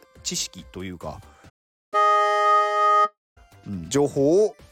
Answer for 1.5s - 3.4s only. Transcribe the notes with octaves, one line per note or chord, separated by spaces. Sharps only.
G#4 D#5